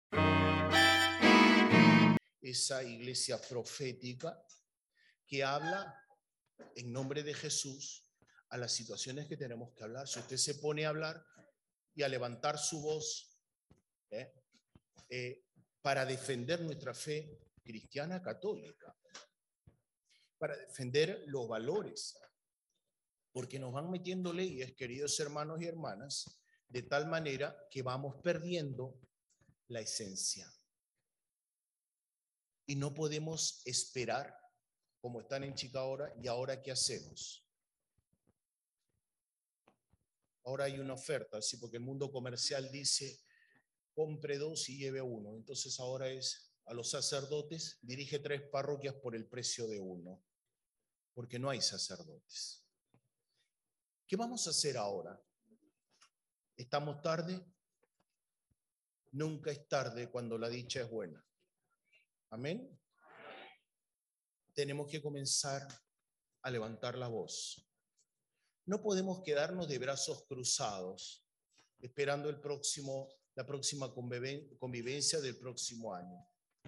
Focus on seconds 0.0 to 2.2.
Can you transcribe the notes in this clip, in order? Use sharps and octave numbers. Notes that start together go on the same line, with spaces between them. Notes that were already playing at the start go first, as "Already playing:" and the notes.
F#2 D#3
E4 G5 A6
G#3 A#3 B3 D#4 E4 F#4
A#2 E3 F#3 A3 D#4